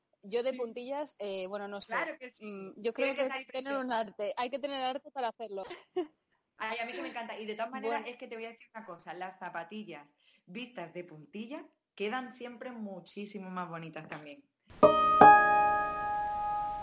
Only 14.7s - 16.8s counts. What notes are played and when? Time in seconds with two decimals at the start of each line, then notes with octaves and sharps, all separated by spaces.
14.83 D#5
15.21 G#5